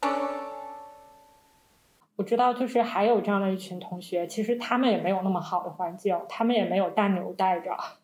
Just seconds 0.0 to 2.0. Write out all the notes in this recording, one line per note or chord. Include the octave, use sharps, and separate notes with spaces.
C#4 D4 A4